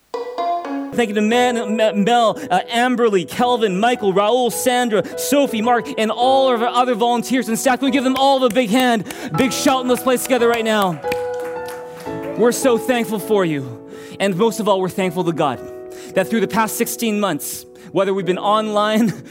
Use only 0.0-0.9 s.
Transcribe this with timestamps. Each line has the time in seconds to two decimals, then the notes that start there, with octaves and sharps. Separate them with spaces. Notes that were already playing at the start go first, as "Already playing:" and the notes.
0.14 B4
0.38 F4
0.65 C#4